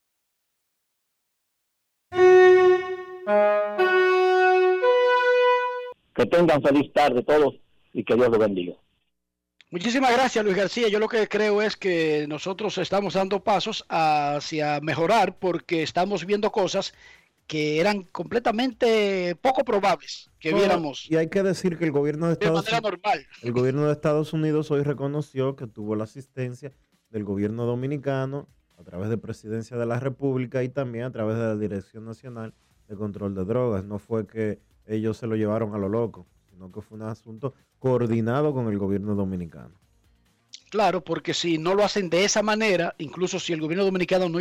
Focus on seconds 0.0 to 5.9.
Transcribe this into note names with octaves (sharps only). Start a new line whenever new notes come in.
F#4
G#3
F#4
B4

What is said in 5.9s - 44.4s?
Que tengan feliz tarde todos y que Dios los bendiga. Muchísimas gracias, Luis García. Yo lo que creo es que nosotros estamos dando pasos hacia mejorar porque estamos viendo cosas que eran completamente poco probables que viéramos Y hay que decir que el gobierno de de Estados manera normal. El gobierno de Estados Unidos hoy reconoció que tuvo la asistencia del gobierno dominicano a través de Presidencia de la República y también a través de la Dirección Nacional de Control de Drogas. No fue que ellos se lo llevaron a lo loco, sino que fue un asunto coordinado con el gobierno dominicano. Claro, porque si no lo hacen de esa manera, incluso si el gobierno dominicano no